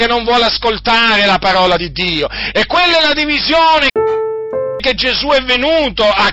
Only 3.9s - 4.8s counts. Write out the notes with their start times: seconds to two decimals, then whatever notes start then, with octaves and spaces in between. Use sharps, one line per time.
3.96 A4
4.53 C5